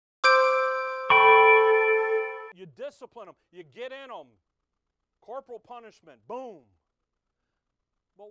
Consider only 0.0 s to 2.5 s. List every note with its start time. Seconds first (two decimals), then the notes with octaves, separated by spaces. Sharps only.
0.24 C5 C6 D6 E6 G6 D7
1.10 A4 G5 B5 C#6